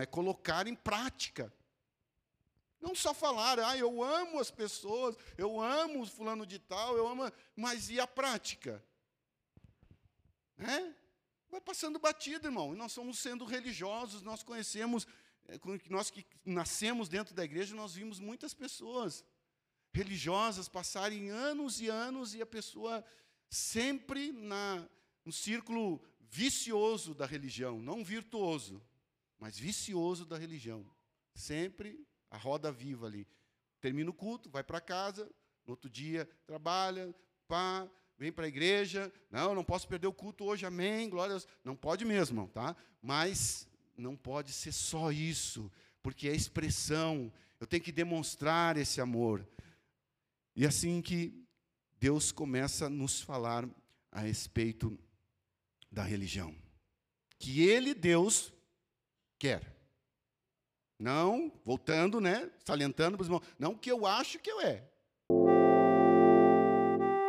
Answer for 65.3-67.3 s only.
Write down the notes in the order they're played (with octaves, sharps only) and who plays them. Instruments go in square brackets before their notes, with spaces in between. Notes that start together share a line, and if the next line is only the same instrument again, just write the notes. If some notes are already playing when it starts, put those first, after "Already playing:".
Already playing: [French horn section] A2 F3 A3 C4 F4
[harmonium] G4
G4